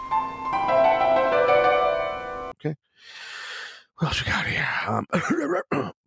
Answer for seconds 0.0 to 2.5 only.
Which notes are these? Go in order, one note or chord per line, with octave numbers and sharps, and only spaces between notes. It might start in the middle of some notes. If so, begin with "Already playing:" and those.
Already playing: C6
A5 C6
C6
G5 B5
C5 E5
G5
F#5 A5
E5 G5
C5 E5
B4 D5
D5 F#5
D5 F#5